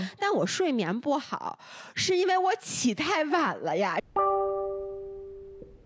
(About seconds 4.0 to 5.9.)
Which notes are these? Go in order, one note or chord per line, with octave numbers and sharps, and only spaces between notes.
G4 D5